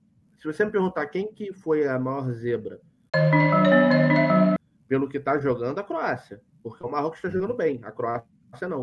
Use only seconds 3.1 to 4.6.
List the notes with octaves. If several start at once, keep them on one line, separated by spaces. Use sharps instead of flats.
D#3 D#5
D4
D5
F#3
C#5
B3
D#3 D#5
D4
E5
F#3